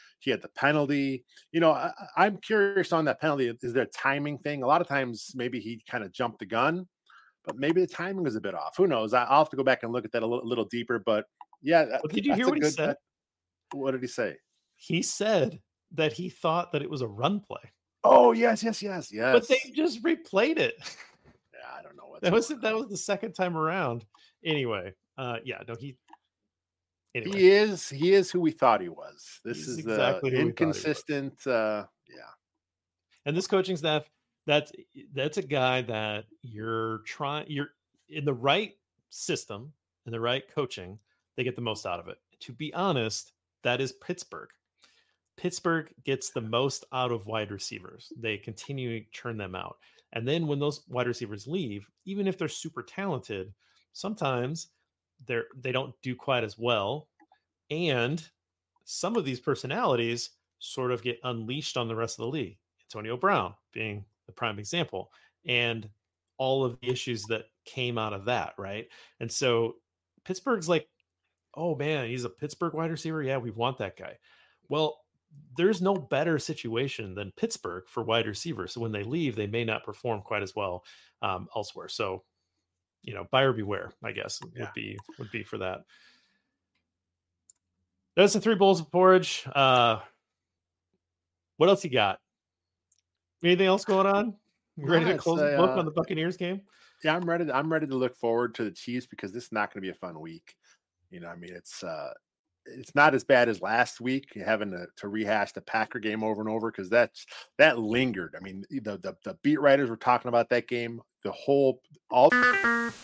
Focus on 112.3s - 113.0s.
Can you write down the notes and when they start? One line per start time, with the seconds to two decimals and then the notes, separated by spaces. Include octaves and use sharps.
112.32 B3
112.43 B3
112.53 G4
112.64 A#3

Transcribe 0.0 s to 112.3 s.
He had the penalty. You know, I, I'm curious on that penalty. Is there a timing thing? A lot of times, maybe he kind of jumped the gun, but maybe the timing was a bit off. Who knows? I, will have to go back and look at that a little, little deeper. But yeah, well, did you hear what good, he said? That, what did he say? He said that he thought that it was a run play. Oh yes, yes, yes, yes. But they just replayed it. Yeah, I don't know what that was. That was the second time around. Anyway, uh, yeah, no, he. Anyway. He is. He is who we thought he was. This He's is exactly inconsistent. Uh, yeah. And this coaching staff, that's that's a guy that you're trying. You're in the right system and the right coaching. They get the most out of it. To be honest, that is Pittsburgh. Pittsburgh gets the most out of wide receivers. They continue to churn them out. And then when those wide receivers leave, even if they're super talented, sometimes they're they don't do quite as well. And some of these personalities sort of get unleashed on the rest of the league. Antonio Brown being the prime example. And all of the issues that came out of that, right? And so Pittsburgh's like oh man, he's a Pittsburgh wide receiver. Yeah, we want that guy. Well, there's no better situation than Pittsburgh for wide receivers. So when they leave, they may not perform quite as well um, elsewhere. So, you know, buyer beware, I guess yeah. would be would be for that. That's the three bowls of porridge. Uh, what else you got? Anything else going on? You ready No, to close the a, book uh, on the Buccaneers game? Yeah, I'm ready. To, I'm ready to look forward to the Chiefs because this is not going to be a fun week. You know, I mean, it's uh, it's not as bad as last week having to, to rehash the Packer game over and over because that's that lingered. I mean, the, the the beat writers were talking about that game the whole all